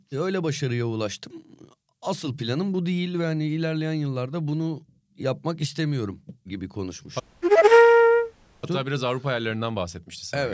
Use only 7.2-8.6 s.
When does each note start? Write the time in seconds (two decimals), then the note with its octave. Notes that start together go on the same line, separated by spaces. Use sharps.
7.43 F4
7.50 G#4
7.56 E5
7.63 G#4
7.70 A#4